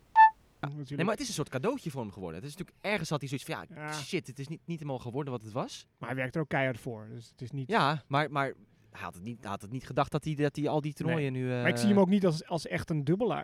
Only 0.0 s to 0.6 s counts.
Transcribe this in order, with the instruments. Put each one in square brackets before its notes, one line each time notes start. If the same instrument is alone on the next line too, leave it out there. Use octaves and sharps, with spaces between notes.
[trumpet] A5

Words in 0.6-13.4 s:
natuurlijk. Nee, maar het is een soort cadeautje voor hem geworden. Het is natuurlijk ergens had hij zoiets van ja, Ja. shit, het is niet, niet helemaal geworden wat het was. Maar hij werkt er ook keihard voor. Dus het is niet... Ja, maar, maar hij had het niet, had het niet gedacht dat hij, dat hij al die toernooien nu. Maar ik zie hem ook niet als, als echt een dubbelaar.